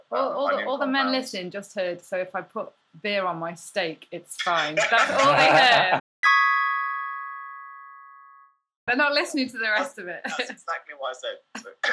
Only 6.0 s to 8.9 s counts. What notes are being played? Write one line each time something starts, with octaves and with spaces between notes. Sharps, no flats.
C#6 D#6 G#6 B6